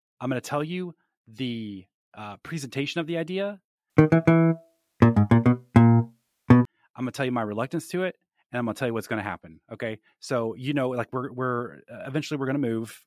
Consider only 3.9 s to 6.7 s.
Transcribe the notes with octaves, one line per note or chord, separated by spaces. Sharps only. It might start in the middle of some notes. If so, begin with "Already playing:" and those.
D#3
E3
E3
A#2
G#2
A#2
B2
A#2
B2